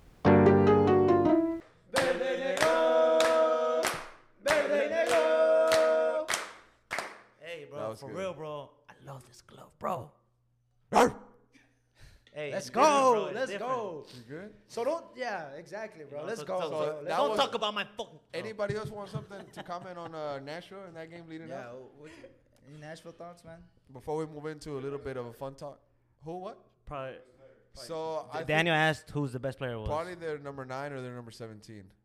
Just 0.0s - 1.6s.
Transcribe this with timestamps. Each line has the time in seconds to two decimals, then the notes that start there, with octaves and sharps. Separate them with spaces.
0.25 G2 D3 G3 A#3 D4 F#4
0.46 G4
0.67 G#4
0.87 F#4
1.08 F4
1.25 D#4
1.29 E4